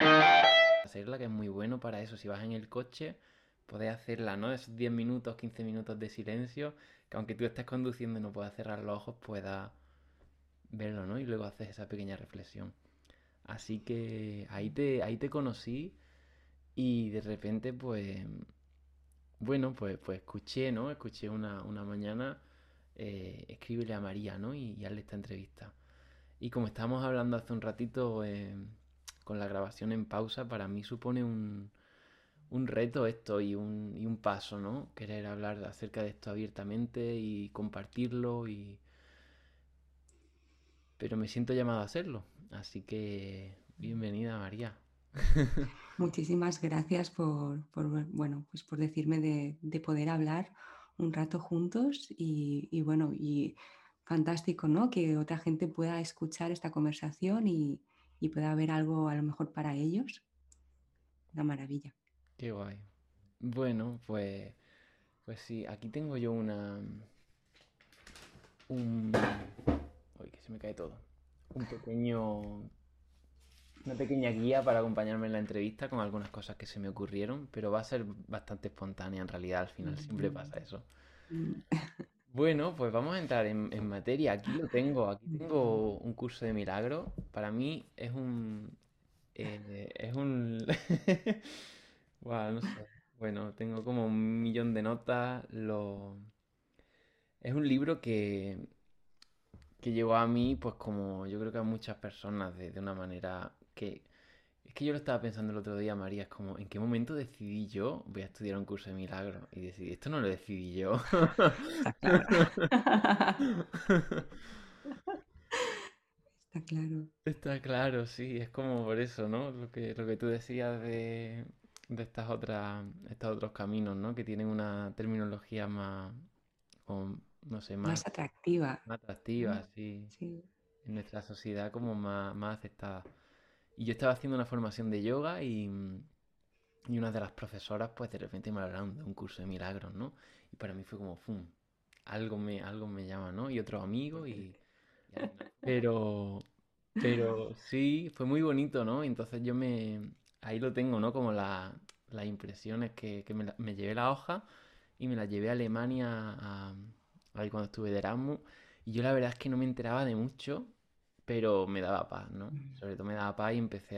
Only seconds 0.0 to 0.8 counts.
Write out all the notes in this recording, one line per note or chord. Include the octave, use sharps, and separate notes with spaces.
D#3 D#4
F5 G5
E5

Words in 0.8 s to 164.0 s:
hacerla, que es muy bueno para eso. Si vas en el coche, puedes hacerla, ¿no? Esos 10 minutos, 15 minutos de silencio, que aunque tú estés conduciendo y no puedas cerrar los ojos, puedas verlo, ¿no? Y luego haces esa pequeña reflexión. Así que ahí te, ahí te conocí y de repente, pues, bueno, pues, pues escuché, ¿no? Escuché una, mañana, eh, escríbele a María, ¿no? Y, y hazle esta entrevista. Y como estábamos hablando hace un ratito eh, con la grabación en pausa, para mí supone un, reto esto y un, y un, paso, ¿no? Querer hablar acerca de esto abiertamente y compartirlo y... Pero me siento llamado a hacerlo, así que bienvenida María. Muchísimas gracias por, bueno, pues por decirme de, poder hablar un rato juntos y, y bueno, y fantástico, ¿no? Que otra gente pueda escuchar esta conversación y, pueda haber algo a lo mejor para ellos. Una maravilla. Qué guay. Bueno, pues, pues sí, aquí tengo yo una... Un... Uy, que se me cae todo. Un pequeño... Una pequeña guía para acompañarme en la entrevista con algunas cosas que se me ocurrieron, pero va a ser bastante espontánea en realidad, al final siempre pasa eso. Bueno, pues vamos a entrar en, materia. Aquí lo tengo, aquí tengo un curso de milagro. Para mí es un... Eh, es un... no sé. Bueno, tengo como un millón de notas. Lo... Es un libro que, que llegó a mí, pues como yo creo que a muchas personas de una manera que es que yo lo estaba pensando el otro día, María, es como, ¿en qué momento decidí yo voy a estudiar un curso de milagro? Y decidí, esto no lo decidí yo. Está claro. Está claro. Está claro, sí, es como por eso, ¿no? Lo que, lo que tú decías de, de estas otras, estos otros caminos, ¿no? Que tienen una terminología más, no sé, más, más atractiva. Más atractiva, sí. sí. En nuestra sociedad como más, más aceptada. Y yo estaba haciendo una formación de yoga y, y una de las profesoras, pues de repente me hablaron de un curso de milagros, ¿no? Y para mí fue como, ¡fum! Algo me, algo me llama, ¿no? Y otro amigo y... Pero, Pero sí, fue muy bonito, ¿no? Entonces yo me... Ahí lo tengo, ¿no? Como la- las impresiones que, que me, me llevé la hoja y me la llevé a Alemania a, ahí cuando estuve de Erasmus. Y yo la verdad es que no me enteraba de mucho, pero me daba paz, ¿no? Sobre todo me daba paz y empecé